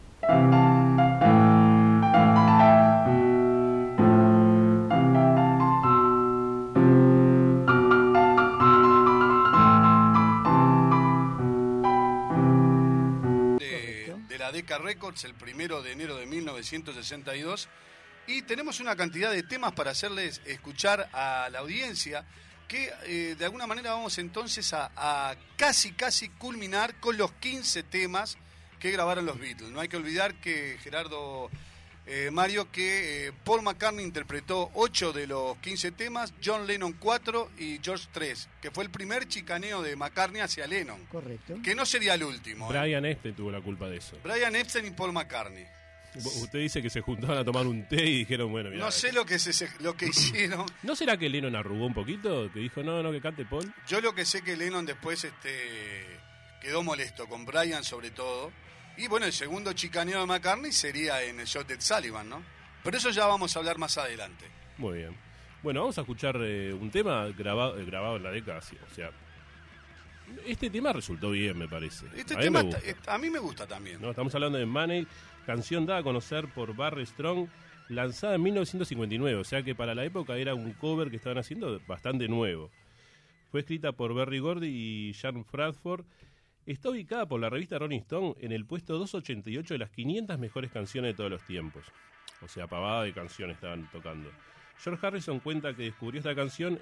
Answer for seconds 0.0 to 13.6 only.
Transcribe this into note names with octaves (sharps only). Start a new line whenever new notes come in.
E5
C3 E3 F5
F5 A5
F5
A2 E3 F5
G5
A2 E3 F5
B5
A5
E5 G5
B2
A2 F3
C3 E3 F5
E5 G5
F5 A5
A5 C6
B2 C6 E6
C3 F3
B2 D6 F6
D6 F6
F5 A5
D6 F6
B2 C6 E6
F6
C6 E6
B5 D6
F6
C6 E6
F6
A2 E3 C6 E6
C6 E6
B5 D6
C3 E3 A5 C6
B5 D6
B2
G5 B5
C3 E3
B2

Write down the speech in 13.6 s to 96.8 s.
de, Correcto. de la Deca Records el primero de enero de 1962 y tenemos una cantidad de temas para hacerles escuchar a la audiencia que eh, de alguna manera vamos entonces a, a casi casi culminar con los 15 temas que grabaron los Beatles. No hay que olvidar que Gerardo eh, Mario que eh, Paul McCartney interpretó 8 de los 15 temas, John Lennon 4 y George 3, que fue el primer chicaneo de McCartney hacia Lennon, Correcto. que no sería el último. ¿eh? Brian Este tuvo la culpa de eso. Brian Epstein y Paul McCartney. Usted dice que se juntaban a tomar un té y dijeron, bueno, mira. No sé lo que, se, lo que hicieron. ¿No será que Lennon arrugó un poquito? Que dijo, no, no, que cante Paul. Yo lo que sé que Lennon después este, quedó molesto con Brian sobre todo. Y bueno, el segundo chicaneo de McCartney sería en el shot de Sullivan, ¿no? Pero eso ya vamos a hablar más adelante. Muy bien. Bueno, vamos a escuchar eh, un tema grabado, eh, grabado en la década. O sea, este tema resultó bien, me parece. Este a tema está- gusta. a mí me gusta también. ¿no? Estamos hablando de Money, canción dada a conocer por Barry Strong, lanzada en 1959. O sea que para la época era un cover que estaban haciendo bastante nuevo. Fue escrita por Berry Gordy y Jan Bradford. Está ubicada por la revista Rolling Stone en el puesto 288 de las 500 mejores canciones de todos los tiempos. O sea, pavada de canciones estaban tocando. George Harrison cuenta que descubrió esta canción